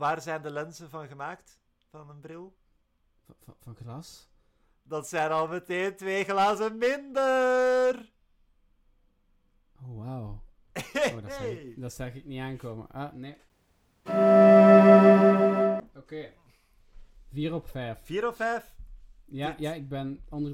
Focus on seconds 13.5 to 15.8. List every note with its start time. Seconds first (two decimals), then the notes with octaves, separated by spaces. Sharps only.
14.10 G3 E5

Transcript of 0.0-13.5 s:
waar zijn de lenzen van gemaakt? Van een bril? Van- van glas? Dat zijn al meteen twee glazen minder! Oh, wauw. Oh, dat, zag Hey. ik, dat zag ik niet aankomen. Ah, nee.